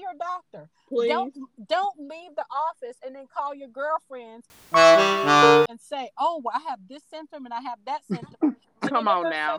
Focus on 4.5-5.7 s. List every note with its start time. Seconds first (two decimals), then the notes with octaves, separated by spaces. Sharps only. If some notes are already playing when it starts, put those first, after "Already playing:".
4.74 E3 E4 E5 C#6
4.96 G3
5.25 D3 D5
5.43 A#4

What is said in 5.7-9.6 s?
and say, "Oh, well, I have this symptom and I have that symptom." Come on now.